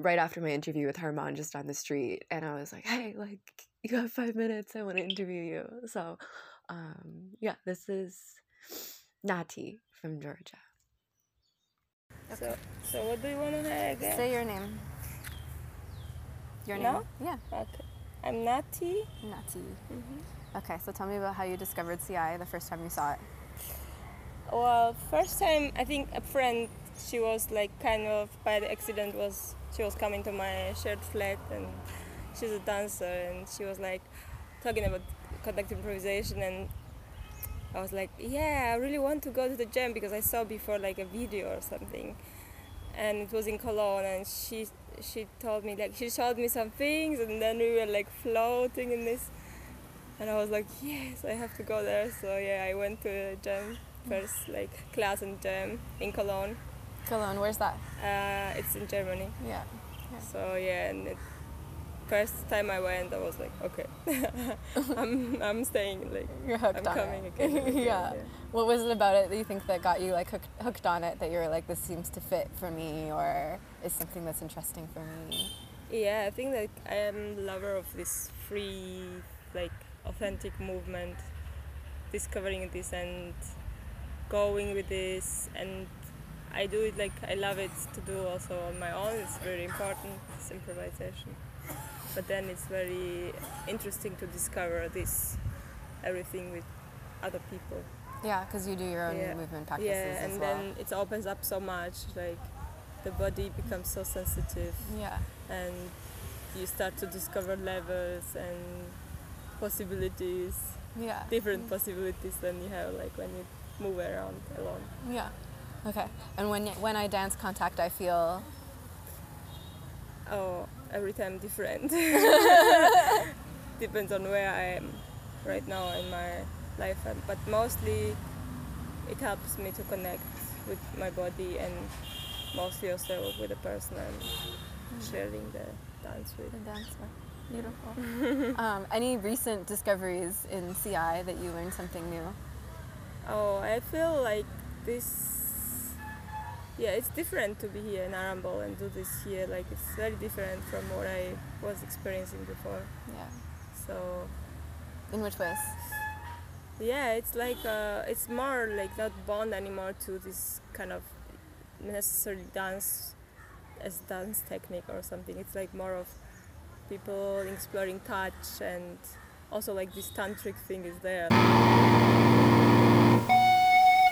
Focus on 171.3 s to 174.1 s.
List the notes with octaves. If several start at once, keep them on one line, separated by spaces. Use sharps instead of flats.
G2 A#2
F#5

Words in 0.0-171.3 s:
right after my interview with Harman just on the street and i was like hey like you have five minutes i want to interview you so um, yeah this is nati from georgia So, so what do you want to say again? Say your name. Your name? No? Yeah. Okay. I'm Nati. Nati. Mm-hmm. Okay, so tell me about how you discovered CI the first time you saw it. Well, first time I think a friend, she was like kind of by the accident was she was coming to my shared flat and she's a dancer and she was like talking about contact improvisation and I was like, yeah, I really want to go to the gym because I saw before like a video or something, and it was in Cologne and she she told me like she showed me some things and then we were like floating in this, and I was like, yes, I have to go there. So yeah, I went to the gym first like class and jam in Cologne. Cologne, where's that? Uh, it's in Germany. Yeah. So yeah, and it, first time I went, I was like, okay, I'm I'm staying. Like You're hooked I'm on coming it. again. again, yeah. What was it about it that you think that got you like hooked, hooked on it? That you're like, this seems to fit for me, or is something that's interesting for me? Yeah, I think that I am a lover of this free, like authentic movement, discovering this and going with this and I do it like I love it to do also on my own. It's very important, this improvisation. But then it's very interesting to discover this everything with other people. Yeah, because you do your own Yeah. movement practices yeah, and well. then it opens up so much. Like the body becomes so sensitive, yeah. and you start to discover levels and possibilities, Yeah. different possibilities than you have like when you move around alone. Yeah. Okay. And when when I dance contact, I feel Oh, every time different. Depends on where I am right now in my life, but mostly it helps me to connect with my body and mostly also with the person I'm sharing the dance with. the dancer. Beautiful. um, any recent discoveries in CI that you learned something new? Oh, I feel like this. Yeah, it's different to be here in Arambol and do this here. Like it's very different from what I was experiencing before. Yeah. So In which ways? Yeah, it's like uh, it's more like not bound anymore to this kind of necessarily dance as dance technique or something. It's like more of people exploring touch and also like this tantric thing is there.